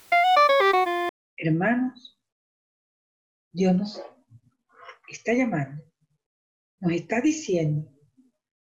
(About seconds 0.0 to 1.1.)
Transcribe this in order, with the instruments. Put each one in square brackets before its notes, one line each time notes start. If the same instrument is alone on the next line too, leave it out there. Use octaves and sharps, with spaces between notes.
[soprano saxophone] F5
F#5
D5
C#5
G4
F#4
F4